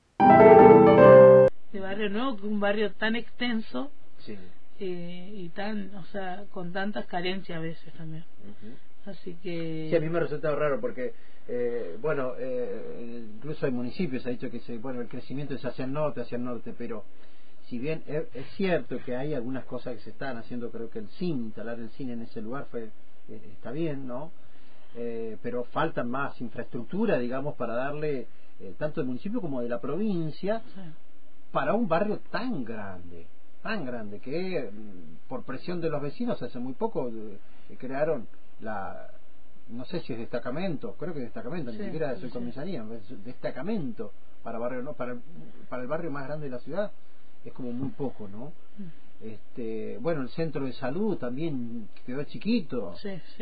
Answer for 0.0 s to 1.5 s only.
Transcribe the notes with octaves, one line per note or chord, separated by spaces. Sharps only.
E2 C3 G3 E4 G5
E5
A4
G4
E2 C3 G3 E4 A4
D5
C2 C3 G3 D4 C5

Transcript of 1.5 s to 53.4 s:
de barrio nuevo que un barrio tan extenso sí. eh, y tan o sea con tantas carencias a veces también Así que... Sí, a mí me ha resultado raro porque, eh, bueno, eh, incluso hay municipios, ha dicho que se, bueno, el crecimiento es hacia el norte, hacia el norte, pero si bien es, cierto que hay algunas cosas que se están haciendo, creo que el cine, instalar el cine en ese lugar fue eh, está bien, ¿no? pero falta más infraestructura, digamos, para darle, tanto del municipio como de la provincia, para un barrio tan grande, tan grande, que mm, por presión de los vecinos hace muy poco crearon la no sé si es destacamento, creo que es destacamento, ni siquiera es comisaría, destacamento para barrio no para para el barrio más grande de la ciudad es como muy poco, ¿no? Mm. Este, bueno, el centro de salud también quedó chiquito,